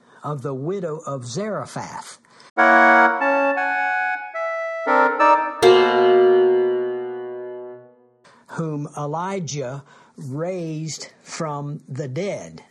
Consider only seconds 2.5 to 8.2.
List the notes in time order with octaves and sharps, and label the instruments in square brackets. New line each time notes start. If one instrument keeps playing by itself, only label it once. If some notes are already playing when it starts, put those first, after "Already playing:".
[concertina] A#3 E4 A#4 C#5 F#5
C#4 A5
F#5 G#5
E5
C4 D4 A4 A#4
D#4 D5 E6
[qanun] B2 A#3 C5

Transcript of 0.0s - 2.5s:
of the widow of Zarephath,